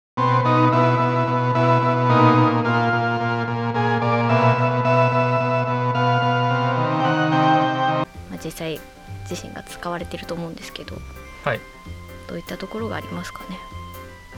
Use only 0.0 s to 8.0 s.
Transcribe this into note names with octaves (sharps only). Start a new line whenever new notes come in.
B2 C4
B2 D#4
B2 E4
B2
B2
B2 E4
B2
A#2 D#4
A#2
A#2 F4
A#2
A#2
A#2
A#2 G#4
A#2 D5
B2 E5
B2
B2 E5
B2
B2
B2
B2 F5
B2
C3
D#3
G5
D#3 F#5
C3 G5
C3
D#3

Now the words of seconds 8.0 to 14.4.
まあ、実際自身が使われていると思うんですけど、はい、どういったところがありますかね。